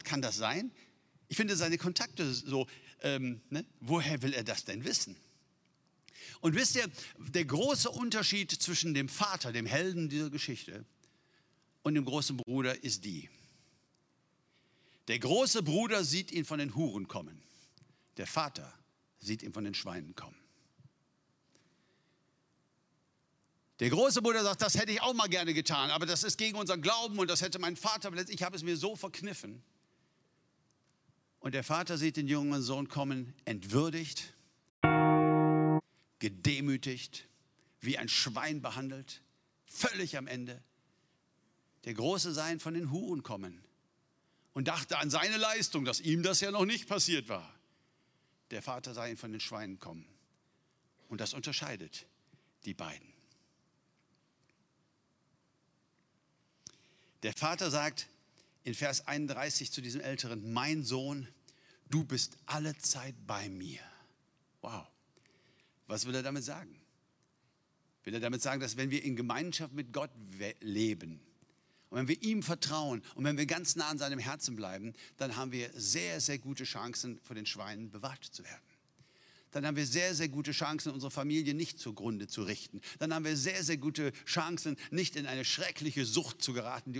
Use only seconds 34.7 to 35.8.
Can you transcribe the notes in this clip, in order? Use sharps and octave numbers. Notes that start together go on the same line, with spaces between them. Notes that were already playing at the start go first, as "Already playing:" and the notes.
D#3 F#4 F5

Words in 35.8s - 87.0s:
gedemütigt, wie ein Schwein behandelt, völlig am Ende. Der Große ihn von den Huren kommen und dachte an seine Leistung, dass ihm das ja noch nicht passiert war. Der Vater sah ihn von den Schweinen kommen. Und das unterscheidet die beiden. Der Vater sagt, in Vers 31 zu diesem Älteren, mein Sohn, du bist alle Zeit bei mir. Wow. Was will er damit sagen? Will er damit sagen, dass wenn wir in Gemeinschaft mit Gott leben und wenn wir ihm vertrauen und wenn wir ganz nah an seinem Herzen bleiben, dann haben wir sehr, sehr gute Chancen, vor den Schweinen bewahrt zu werden dann haben wir sehr, sehr gute Chancen, unsere Familie nicht zugrunde zu richten. Dann haben wir sehr, sehr gute Chancen, nicht in eine schreckliche Sucht zu geraten, die